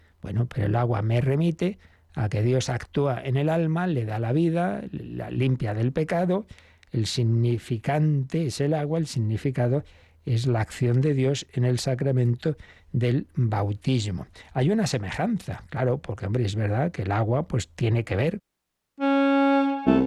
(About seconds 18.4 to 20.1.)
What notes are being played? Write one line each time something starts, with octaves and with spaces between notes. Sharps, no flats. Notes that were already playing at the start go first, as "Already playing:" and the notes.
C#4
C2 A3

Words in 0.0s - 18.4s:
Bueno, pero el agua me remite a que Dios actúa en el alma, le da la vida, la limpia del pecado. El significante es el agua, el significado es la acción de Dios en el sacramento del bautismo. Hay una semejanza, claro, porque hombre, es verdad que el agua pues tiene que ver